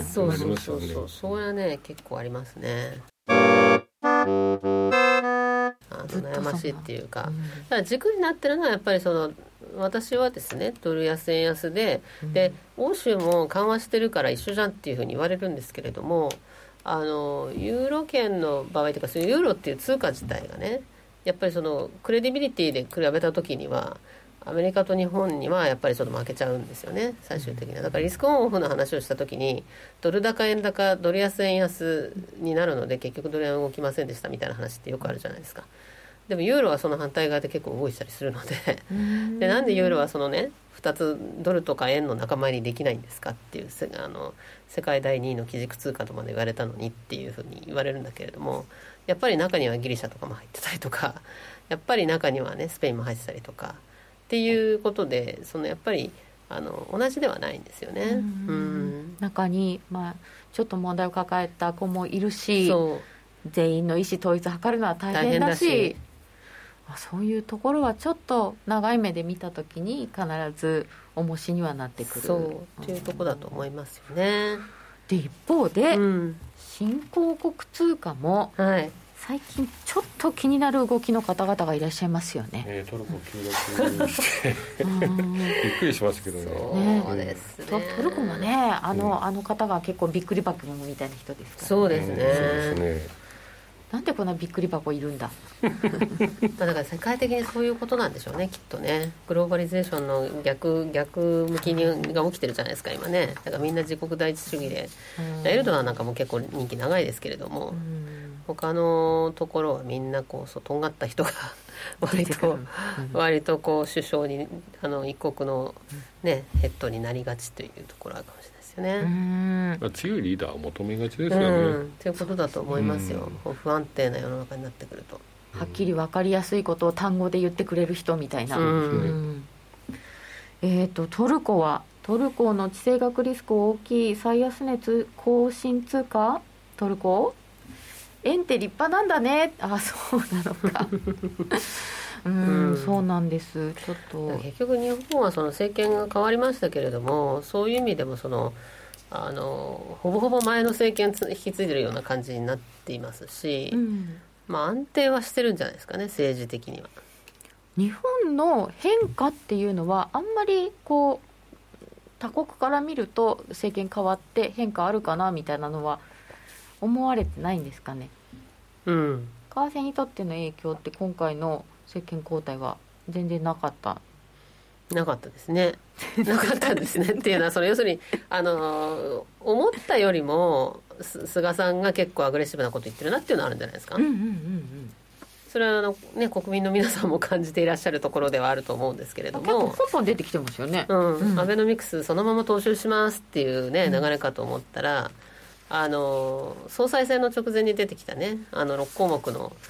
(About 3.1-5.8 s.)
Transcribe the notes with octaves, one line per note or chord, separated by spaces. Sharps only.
G2 A#2 A#3 C#5 D6
B3 D4
G2
G2
B3 C5 E6
B3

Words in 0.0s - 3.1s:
そうそうそうそう。それはね結構ありますね。